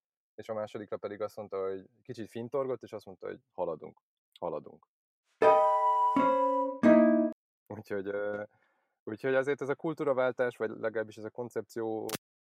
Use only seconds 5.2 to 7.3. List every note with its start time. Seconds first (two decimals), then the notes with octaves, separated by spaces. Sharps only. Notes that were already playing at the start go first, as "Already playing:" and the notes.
5.42 A4 D#5 G5 B5
6.16 C#4 C5
6.83 A#3 D#4 E4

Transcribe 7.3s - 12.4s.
Úgyhogy, úgyhogy azért ez a kultúraváltás, vagy legalábbis ez a koncepció